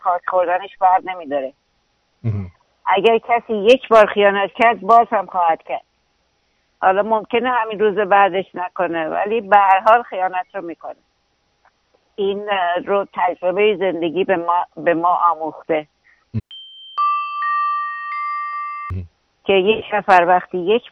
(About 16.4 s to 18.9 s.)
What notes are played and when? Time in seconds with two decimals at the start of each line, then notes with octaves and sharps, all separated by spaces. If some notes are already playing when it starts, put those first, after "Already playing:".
16.51 G7
16.98 D6
17.42 A#6
18.12 C7
18.53 D6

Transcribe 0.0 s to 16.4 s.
خاک خوردنش بر نمیداره. اگر کسی یک بار خیانت کرد باز هم خواهد کرد. حالا ممکنه همین روز بعدش نکنه ولی به هر حال خیانت رو می‌کنه. این رو تجربه زندگی به ما, به ما آموخته.